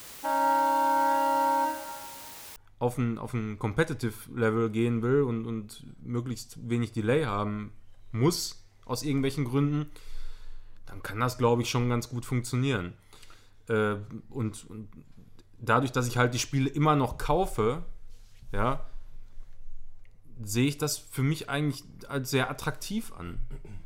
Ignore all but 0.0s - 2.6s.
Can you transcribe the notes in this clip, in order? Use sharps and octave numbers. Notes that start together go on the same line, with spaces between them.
C#4 D#4